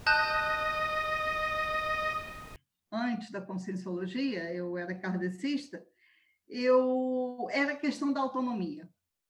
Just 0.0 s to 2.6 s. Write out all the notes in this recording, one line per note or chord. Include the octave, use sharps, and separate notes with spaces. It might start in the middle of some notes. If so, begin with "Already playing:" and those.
D#5 A5 F#6 G6